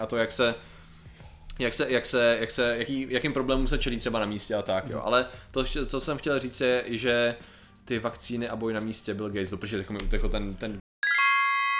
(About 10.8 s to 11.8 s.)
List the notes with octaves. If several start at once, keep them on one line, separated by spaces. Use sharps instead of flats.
C#6 F6 G#6 B6 C7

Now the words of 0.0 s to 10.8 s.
a to, jak se jak se, jak se, jak se, jaký, jakým problémům se čelí třeba na místě a tak, jo. Ale to, co jsem chtěl říct je, že ty vakcíny a boj na místě Bill Gates, no, protože teď mi utekl ten, ten